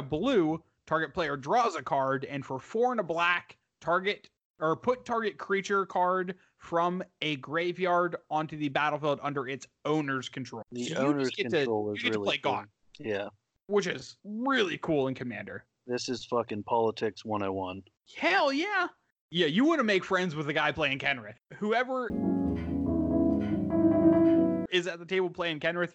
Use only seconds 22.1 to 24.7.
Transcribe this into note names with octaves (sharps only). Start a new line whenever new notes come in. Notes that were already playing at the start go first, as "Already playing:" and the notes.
Already playing: G#2 F#3 A#3 C#4 G#4
F#3 A#3 C#4
E2
C#3 G#3 B3
E2 E4
D#4
C#3 G#3 B3 E4
G#2
D#3 F#3
G#2 E4
D#4
D#3 F#3 E4
D#4
C#3 E4
F#3 B3